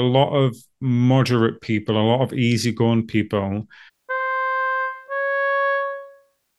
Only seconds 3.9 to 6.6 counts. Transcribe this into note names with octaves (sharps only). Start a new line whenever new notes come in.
C5
C#5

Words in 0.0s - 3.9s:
lot of moderate people, a lot of easygoing people